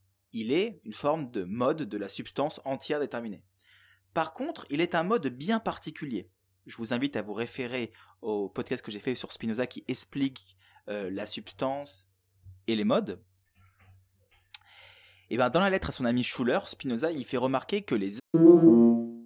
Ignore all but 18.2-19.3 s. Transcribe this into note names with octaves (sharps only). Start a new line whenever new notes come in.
E3
F3
E3
A#2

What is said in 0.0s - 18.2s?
Il est une forme de mode de la substance entière déterminée. Par contre, il est un mode bien particulier. Je vous invite à vous référer au podcast que j'ai fait sur Spinoza qui explique euh, la substance et les modes. Et ben, dans la lettre à son ami Schuller, Spinoza y fait remarquer que les